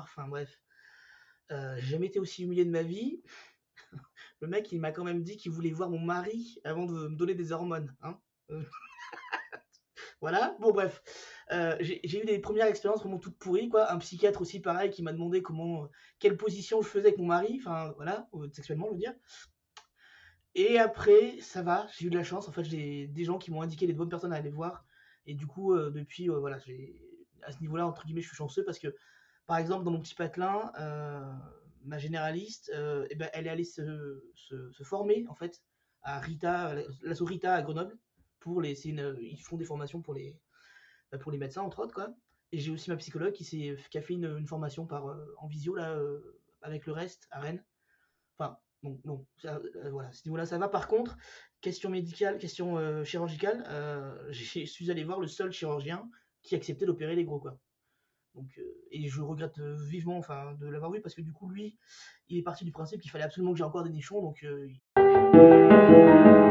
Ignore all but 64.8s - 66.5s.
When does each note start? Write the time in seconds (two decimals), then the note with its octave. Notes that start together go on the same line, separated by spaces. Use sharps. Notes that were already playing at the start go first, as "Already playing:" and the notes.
64.96 G4
65.15 G4
65.33 E3
65.51 G4
65.70 G#3
65.89 E3
66.07 D#4
66.25 G#3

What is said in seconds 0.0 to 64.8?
Enfin bref, euh, j'ai jamais été aussi humilié de ma vie. Le mec, il m'a quand même dit qu'il voulait voir mon mari avant de me donner des hormones. Hein voilà. Bon bref, j'ai eu des premières expériences vraiment toutes pourries quoi. Un psychiatre aussi pareil qui m'a demandé comment, quelle position je faisais avec mon mari. Enfin voilà, sexuellement je veux dire. Et après, ça va, j'ai eu de la chance. En fait, j'ai des gens qui m'ont indiqué les bonnes personnes à aller voir. Et du coup, euh, depuis, euh, voilà, j'ai à ce niveau-là, entre guillemets, je suis chanceux parce que, par exemple, dans mon petit patelin, euh, ma généraliste, eh ben, elle est allée se, se, former, en fait, à Rita, l'asso Rita à Grenoble. Pour les, ils font des formations pour les, bah, pour les médecins, entre autres, quoi. Et j'ai aussi ma psychologue qui, qui a fait une, une formation par, en visio, là, avec le reste, à Rennes. Enfin, non, non, ça, euh, voilà, ce niveau-là, ça va. Par contre, question médicale, question euh, chirurgicale, euh, je suis allé voir le seul chirurgien qui acceptait d'opérer les gros, quoi. Donc, et je regrette vivement enfin, de l'avoir vu parce que du coup, lui, il est parti du principe qu'il fallait absolument que j'ai encore des nichons, donc je